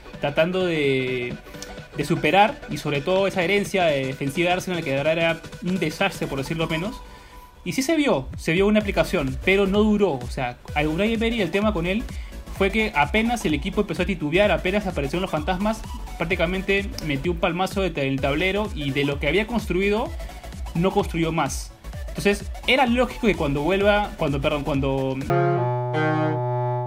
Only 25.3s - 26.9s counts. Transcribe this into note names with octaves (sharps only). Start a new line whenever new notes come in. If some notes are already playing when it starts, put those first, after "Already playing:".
Already playing: C#3 F3
B2
D#3